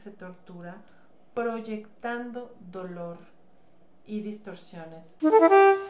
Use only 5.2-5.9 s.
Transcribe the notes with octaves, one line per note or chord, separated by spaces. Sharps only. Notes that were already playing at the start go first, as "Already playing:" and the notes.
D#4
A4
E4
G4